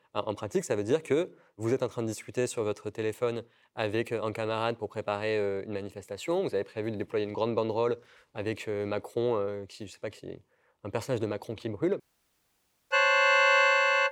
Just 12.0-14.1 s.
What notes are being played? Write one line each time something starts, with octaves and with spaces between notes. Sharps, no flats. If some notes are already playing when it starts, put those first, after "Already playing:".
C5 C#5 A5 F#6